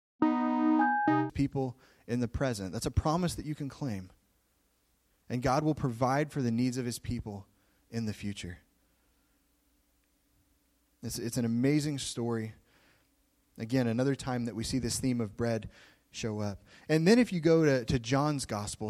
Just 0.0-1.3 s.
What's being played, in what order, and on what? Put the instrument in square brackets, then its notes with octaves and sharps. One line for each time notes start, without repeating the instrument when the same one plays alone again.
[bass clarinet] B3 [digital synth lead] D#4
[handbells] G#5 G6
[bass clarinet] C3 [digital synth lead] D#4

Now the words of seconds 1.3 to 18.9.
people in the present. That's a promise that you can claim. And God will provide for the needs of his people in the future. It's, it's an amazing story. Again, another time that we see this theme of bread show up. And then if you go to, to John's gospel,